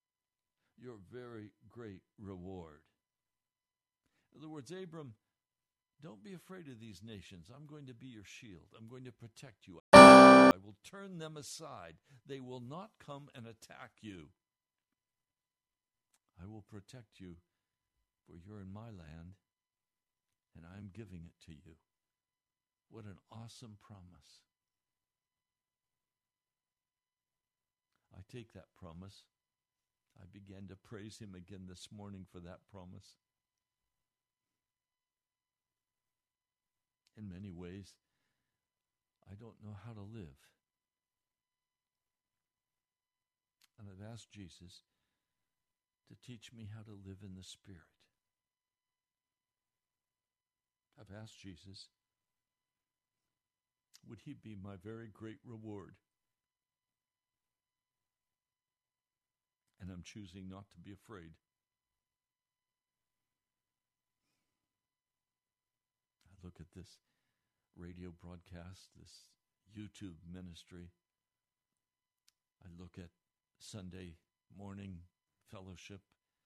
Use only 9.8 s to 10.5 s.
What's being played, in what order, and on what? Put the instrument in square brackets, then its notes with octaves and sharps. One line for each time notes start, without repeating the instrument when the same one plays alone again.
[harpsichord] C2 C3 E3 G3 [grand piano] D5